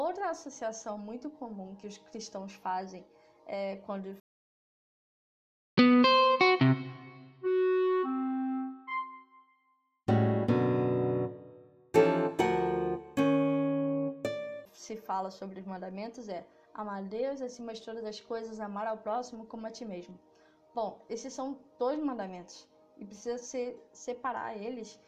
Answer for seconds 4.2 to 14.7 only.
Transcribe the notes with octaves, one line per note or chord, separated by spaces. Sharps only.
B3
C5
F#4
C3
F#4
C4
C6
A2 G3 G#3 C#4 F#4
F#2 B2 D3
E3 F3 C#4 D#4 G4 A4
D2 F3 F#4 A#4 F#5
D#3 C#4
D5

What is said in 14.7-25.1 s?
se fala sobre os mandamentos é amar a Deus acima de todas as coisas, amar ao próximo como a ti mesmo. Bom, esses são dois mandamentos e precisa se separar eles